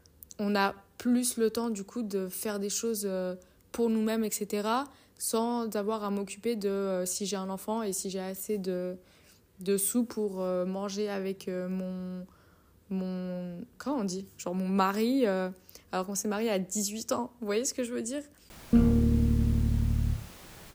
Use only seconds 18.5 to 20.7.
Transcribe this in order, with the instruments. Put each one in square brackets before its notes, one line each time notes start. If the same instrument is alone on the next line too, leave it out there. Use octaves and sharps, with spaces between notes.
[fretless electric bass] D1 G#1 A#3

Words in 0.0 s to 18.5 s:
on a plus le temps du coup de faire des choses euh, pour nous-mêmes, etc. sans avoir à m'occuper de euh, si j'ai un enfant et si j'ai assez de, de sous pour manger avec mon, mon... Comment on dit Genre mon mari, alors qu'on s'est marié à 18 ans. Vous voyez ce que je veux dire?